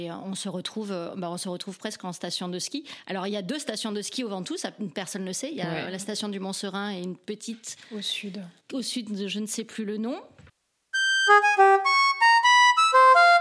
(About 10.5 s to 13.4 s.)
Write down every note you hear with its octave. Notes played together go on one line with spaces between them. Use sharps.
G6
G#4
G#5
G4
C#6
A#5
B5
E6
C5
F5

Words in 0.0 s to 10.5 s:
et, on se retrouve, bah, on se retrouve presque en station de ski. Alors il y a deux stations de ski au Ventoux, ça, personne ne le sait. Il y a la station du Mont-Serein et une petite. Au sud. Au sud, je ne sais plus le nom